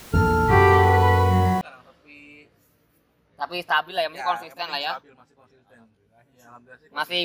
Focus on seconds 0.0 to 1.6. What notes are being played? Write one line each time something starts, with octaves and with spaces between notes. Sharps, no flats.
A#1 E2 A4 F6
F#2 A#2 F#4 G4 B5
B4
F#3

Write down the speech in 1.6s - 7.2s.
kadang sepi Tapi stabil lah ya, masih Ya, konsisten lah ya. stabil, masih konsisten ya, Masih